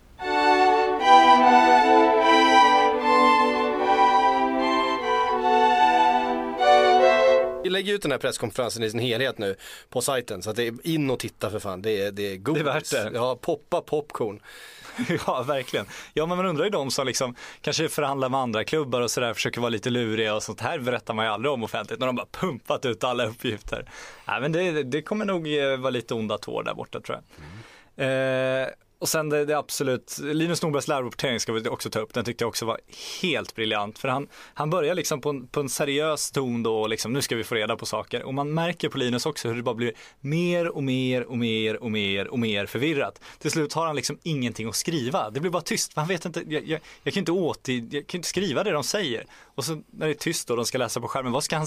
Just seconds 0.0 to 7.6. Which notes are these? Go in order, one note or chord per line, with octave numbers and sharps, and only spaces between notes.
D4 F#4 A4 F#5 A5
B3 E4 G4 G5 B5
F#5 A5
C4 E4 A4
G5 B5
B3 D4 A4
A5 C6
B3 D4 F#4 A4
G5 B5
C4 E4 G4
A5 C6
B3 F#4 A4 G5 B5
F#5 A5
B3 E4 G4
B3 F#4 A4 D5 F#5
C5 E5